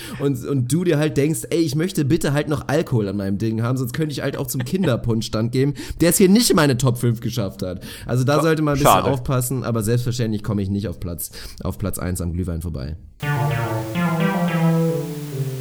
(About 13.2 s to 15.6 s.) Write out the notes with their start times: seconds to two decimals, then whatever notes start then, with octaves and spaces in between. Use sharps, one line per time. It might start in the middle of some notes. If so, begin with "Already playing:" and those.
13.23 D3
13.36 A#2
13.51 A#2
13.64 A2
13.95 F3
14.06 E3
14.20 G3
14.34 F3
14.48 E3
14.90 D3
15.32 C3